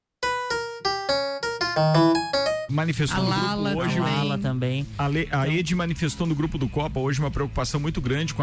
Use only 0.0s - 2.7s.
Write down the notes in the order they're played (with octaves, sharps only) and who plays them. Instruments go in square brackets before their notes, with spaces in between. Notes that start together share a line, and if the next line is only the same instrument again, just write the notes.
[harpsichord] B4
A#4
G4
C#4
A#4
F4
D#3
E3
G#5
C#4
D#5